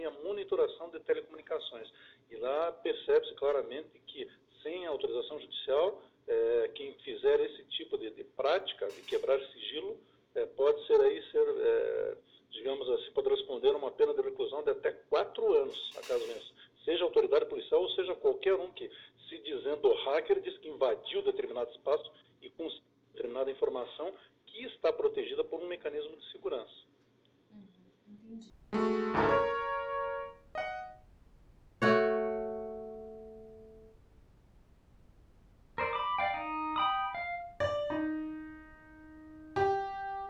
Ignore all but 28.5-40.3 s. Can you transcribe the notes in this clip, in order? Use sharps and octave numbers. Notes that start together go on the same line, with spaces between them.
G#3 A3 F#4
A1 D2 G#2 E4 A4 A#4
A#4 C#5
D#5 F#5
A3 F#4 C#5
A#4 C5 D5
B5 D6
D5 F5 G5
D#4
G5 B5 D#6
F5
D5
D#4
G4